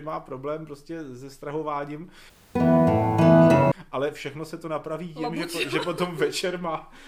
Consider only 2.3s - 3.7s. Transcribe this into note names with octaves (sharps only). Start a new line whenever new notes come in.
E3 B3
A2
E3 B3
C#3 E5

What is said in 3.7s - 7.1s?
ale všechno se to napraví tím, že, že potom večer má,